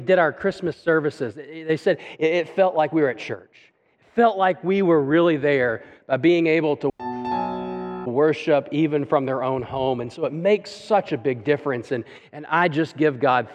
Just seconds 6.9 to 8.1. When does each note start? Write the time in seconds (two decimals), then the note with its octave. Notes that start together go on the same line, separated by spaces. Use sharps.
6.99 B2 A5
7.25 A5
7.31 B1 G#5